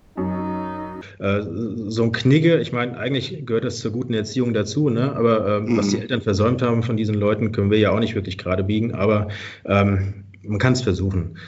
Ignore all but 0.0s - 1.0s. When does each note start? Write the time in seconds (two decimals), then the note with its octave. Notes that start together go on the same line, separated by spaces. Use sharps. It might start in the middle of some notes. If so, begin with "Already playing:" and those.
0.17 F#2 D#4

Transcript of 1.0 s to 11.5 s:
äh, so ein Knigge, ich meine, eigentlich gehört das zur guten Erziehung dazu. Ne? Aber mhm. was die Eltern versäumt haben von diesen Leuten, können wir ja auch nicht wirklich gerade biegen. Aber ähm, man kann es versuchen.